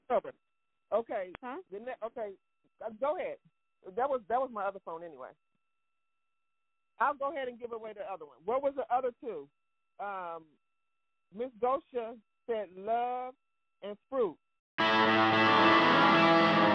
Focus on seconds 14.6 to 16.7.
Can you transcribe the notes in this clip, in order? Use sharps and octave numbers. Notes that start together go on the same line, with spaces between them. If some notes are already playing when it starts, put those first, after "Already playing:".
A2 E4
A2
A2 E4
D4
G#2 E4
A3
E3 B3
C#4
D4
E3 E4
G#2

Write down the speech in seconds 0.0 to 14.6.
covered. Okay. Huh? The ne- okay. Uh, go ahead. That was that was my other phone anyway. I'll go ahead and give away the other one. What was the other two? Um, Miss Gosha said love and fruit.